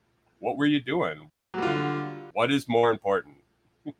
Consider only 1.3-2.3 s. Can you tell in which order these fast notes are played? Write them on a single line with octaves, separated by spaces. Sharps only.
F#3 G3 F4 D3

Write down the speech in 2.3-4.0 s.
What is more important?